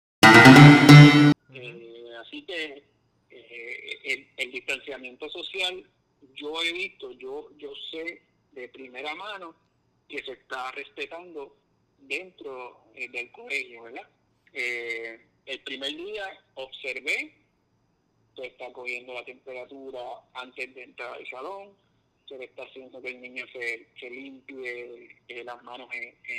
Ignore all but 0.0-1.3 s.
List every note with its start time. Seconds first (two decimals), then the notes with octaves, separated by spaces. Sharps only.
0.23 A2
0.34 A#2
0.45 C3
0.56 D3
0.89 D3